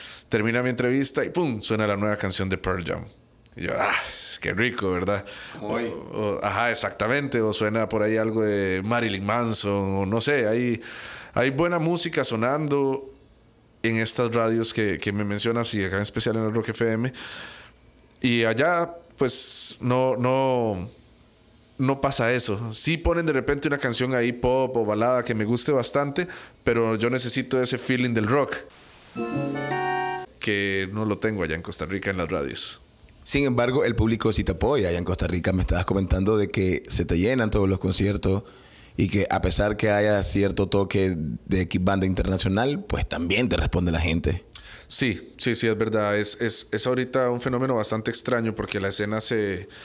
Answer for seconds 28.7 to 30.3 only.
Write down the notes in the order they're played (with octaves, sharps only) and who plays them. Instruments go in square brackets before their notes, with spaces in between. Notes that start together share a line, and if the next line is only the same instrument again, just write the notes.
[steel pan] A3 A#3 F4 [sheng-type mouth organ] E6
[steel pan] C#3 C#4 D#4
[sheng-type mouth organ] A4 D5 F#5
[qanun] F#4 [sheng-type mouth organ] G5 A#5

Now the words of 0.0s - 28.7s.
termina mi entrevista y pum, suena la nueva canción de Pearl Jam. Y yo, ah, qué rico, ¿verdad? O- ajá, exactamente. O suena por ahí algo de Marilyn Manson, o no sé, hay, hay buena música sonando en estas radios que, que me mencionas y acá en especial en el Rock FM. Y allá, pues, no, no, no pasa eso. Sí ponen de repente una canción ahí pop o balada que me guste bastante, pero yo necesito ese feeling del rock